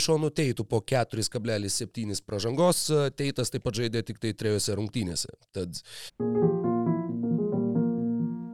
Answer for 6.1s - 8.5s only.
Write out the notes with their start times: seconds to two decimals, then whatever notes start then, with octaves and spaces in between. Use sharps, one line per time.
6.20 A#2 G#4
6.35 G#4
6.42 F3 G4
6.64 A#2 F4
6.86 F3 E4
7.09 A#2
7.23 A#3
7.31 F3
7.38 G#3
7.52 A#2 G3
7.75 F3 A#3
7.97 A#2
8.20 F3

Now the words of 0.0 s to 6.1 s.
Šonu Teitu po 4,7 pražangos, e, Teitas taip pat žaidė tik tai trejose rungtynėse. Tad,